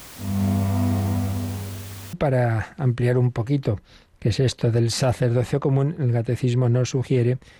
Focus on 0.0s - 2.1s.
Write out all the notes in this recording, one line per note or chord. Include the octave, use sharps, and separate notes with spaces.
E2 G2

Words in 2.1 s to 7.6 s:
para ampliar un poquito qué es esto del sacerdocio común, el catecismo nos sugiere